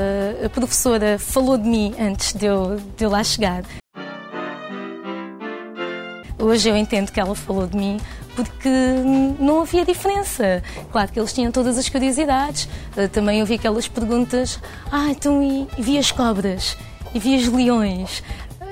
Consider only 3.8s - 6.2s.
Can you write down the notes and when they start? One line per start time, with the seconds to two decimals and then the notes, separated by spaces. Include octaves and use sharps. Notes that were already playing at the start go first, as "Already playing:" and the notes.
3.95 D#3 F#3 A3 C#4 D5
4.32 D3 F#3 B3 D4 F4 D#5
4.68 G3 B3 E4
5.04 G3 C4 E4
5.40 A3 D4 F4
5.76 F3 A3 C4 F4 F5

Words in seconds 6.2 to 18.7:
Hoje eu entendo que ela falou de mim porque não havia diferença. Claro que eles tinham todas as curiosidades. Também ouvi aquelas perguntas: ah, então e, e vi as cobras? E vi os leões?